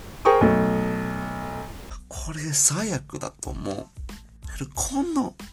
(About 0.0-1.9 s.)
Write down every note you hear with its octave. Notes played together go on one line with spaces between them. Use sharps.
G#4 A#4 C5 G5 C#6 D#6
B1 A3